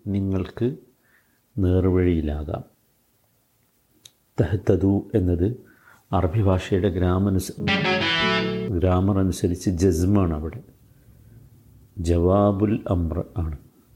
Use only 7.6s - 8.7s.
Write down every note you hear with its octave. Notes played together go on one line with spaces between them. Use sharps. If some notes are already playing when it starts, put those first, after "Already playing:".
Already playing: F#2 C#3 E3 G#3
G3
F#3
E3
A#1 A#2 F#3 A3